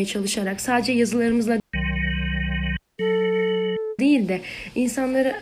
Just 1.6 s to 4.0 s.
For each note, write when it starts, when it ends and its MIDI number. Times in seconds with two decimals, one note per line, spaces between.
1.74 2.76 36
1.74 2.76 51
1.74 2.76 54
2.99 3.76 54
2.99 3.91 69